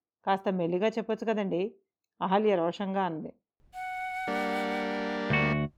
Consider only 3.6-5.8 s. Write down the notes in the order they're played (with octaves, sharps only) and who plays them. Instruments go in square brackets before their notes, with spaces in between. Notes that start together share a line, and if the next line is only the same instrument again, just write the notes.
[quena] F#5
[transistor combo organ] G3 A#3 D4
[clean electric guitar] D2 F#4